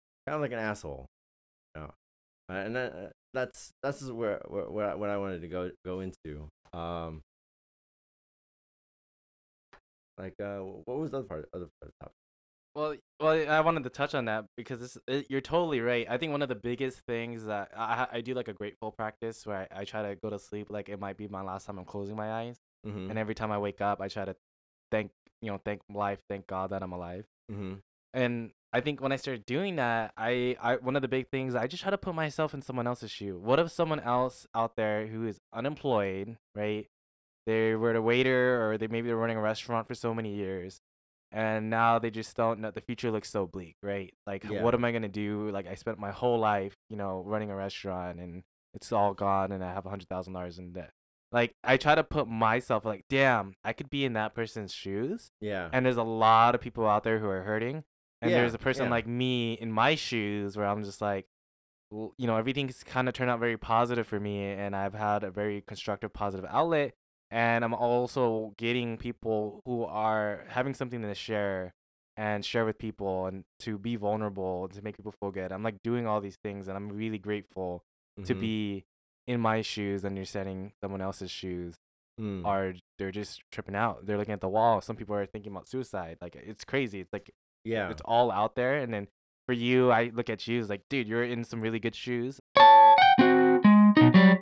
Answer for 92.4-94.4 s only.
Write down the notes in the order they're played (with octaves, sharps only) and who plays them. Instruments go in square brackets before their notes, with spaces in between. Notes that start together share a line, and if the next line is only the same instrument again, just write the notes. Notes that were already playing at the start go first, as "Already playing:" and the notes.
[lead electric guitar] C#5 A5
F#5 G5
C4 F#4
G#3
B2 D#4
F#3 G3